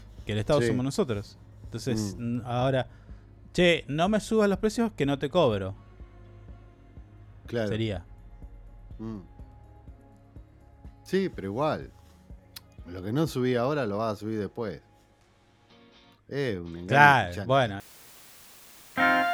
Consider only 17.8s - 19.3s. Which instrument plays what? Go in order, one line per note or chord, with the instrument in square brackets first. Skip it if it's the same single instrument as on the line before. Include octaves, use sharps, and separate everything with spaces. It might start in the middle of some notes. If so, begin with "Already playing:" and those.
[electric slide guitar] C4 D#4 F4 [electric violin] F5